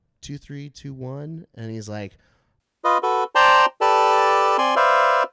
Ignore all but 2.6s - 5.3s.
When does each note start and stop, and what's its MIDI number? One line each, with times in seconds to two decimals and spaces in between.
2.84 2.98 65
2.84 2.98 71
2.84 2.98 75
3.03 3.24 66
3.03 3.24 69
3.03 3.24 71
3.35 3.66 72
3.35 3.66 74
3.35 3.66 79
3.35 3.66 81
3.35 3.66 82
3.35 3.66 84
3.81 4.57 67
3.81 4.57 69
3.81 4.57 71
3.81 4.57 74
3.81 4.57 81
4.58 4.75 60
4.58 4.75 74
4.58 4.75 80
4.58 4.75 84
4.76 5.23 71
4.76 5.23 72
4.76 5.23 74
4.76 5.23 76
4.76 5.23 77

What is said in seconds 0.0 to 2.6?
two three two one. And he's like,